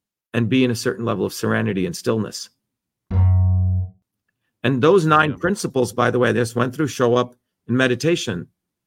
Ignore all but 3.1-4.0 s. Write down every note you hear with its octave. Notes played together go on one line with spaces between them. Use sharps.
F#2 F#3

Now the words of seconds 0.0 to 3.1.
and be in a certain level of serenity and stillness.